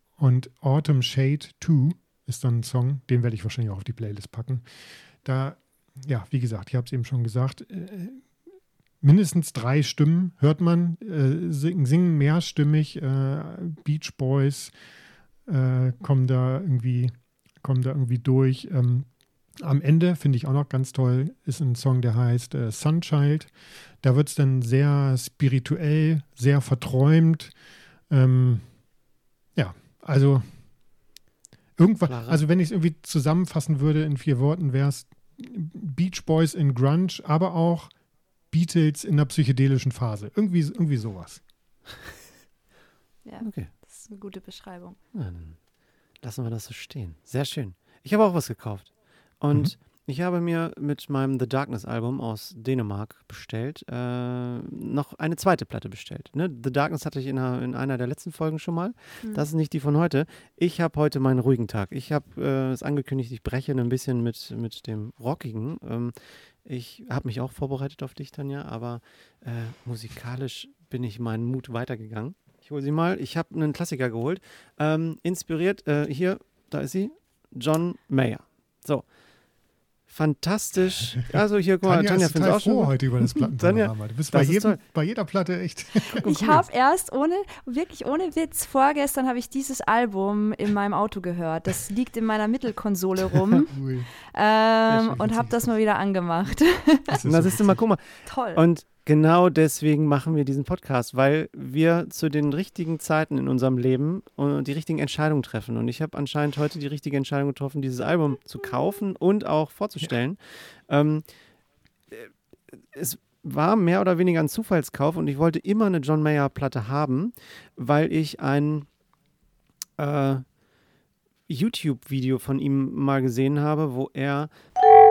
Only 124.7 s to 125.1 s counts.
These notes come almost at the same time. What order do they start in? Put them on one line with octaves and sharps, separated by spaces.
F#5 G5 A4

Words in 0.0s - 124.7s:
Und Autumn Shade 2 ist dann ein Song, den werde ich wahrscheinlich auch auf die Playlist packen. Da ja, wie gesagt, ich habe es eben schon gesagt, äh, mindestens drei Stimmen hört man, äh, singen mehrstimmig. Äh, Beach Boys äh, kommen da irgendwie, kommen da irgendwie durch. Ähm, am Ende finde ich auch noch ganz toll, ist ein Song, der heißt äh, Sunchild. Da wird es dann sehr spirituell, sehr verträumt. Ähm, ja, also irgendwann, also wenn ich es irgendwie zusammenfassen würde in vier Worten, wäre es Beach Boys in Grunge, aber auch Beatles in der psychedelischen Phase. Irgendwie, irgendwie sowas. ja, okay. das ist eine gute Beschreibung. Ja, dann lassen wir das so stehen. Sehr schön. Ich habe auch was gekauft. Und mhm. Ich habe mir mit meinem The Darkness Album aus Dänemark bestellt, äh, noch eine zweite Platte bestellt. Ne? The Darkness hatte ich in einer, in einer der letzten Folgen schon mal. Mhm. Das ist nicht die von heute. Ich habe heute meinen ruhigen Tag. Ich habe äh, es angekündigt, ich breche ein bisschen mit, mit dem Rockigen. Ähm, ich habe mich auch vorbereitet auf dich, Tanja, aber äh, musikalisch bin ich meinen Mut weitergegangen. Ich hole sie mal. Ich habe einen Klassiker geholt. Ähm, inspiriert, äh, hier, da ist sie, John Mayer. So, fantastisch. Also hier, guck mal, Tanja, Tanja ist auch schon. heute über das Plattenpanorama. Du bist bei, jedem, bei, jeder Platte echt. ich habe erst ohne, wirklich ohne Witz, vorgestern habe ich dieses Album in meinem Auto gehört. Das liegt in meiner Mittelkonsole rum. ähm, und habe das mal wieder angemacht. Das ist, das ist immer, guck mal. Toll. Und genau deswegen machen wir diesen Podcast, weil wir zu den richtigen Zeiten in unserem Leben äh, die richtigen Entscheidungen treffen. Und ich habe anscheinend heute die richtige Entscheidung getroffen, dieses Album zu kaufen und auch vorzustellen. Ja. Ähm, äh, es war mehr oder weniger ein Zufallskauf und ich wollte immer eine John Mayer Platte haben, weil ich ein äh, YouTube-Video von ihm mal gesehen habe, wo er